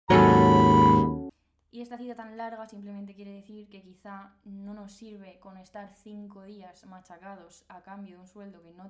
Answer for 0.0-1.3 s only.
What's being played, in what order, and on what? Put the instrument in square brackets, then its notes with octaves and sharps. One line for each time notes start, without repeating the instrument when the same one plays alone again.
[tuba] D#2 [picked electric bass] G#2 [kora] F#3 C#4 A4 [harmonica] B5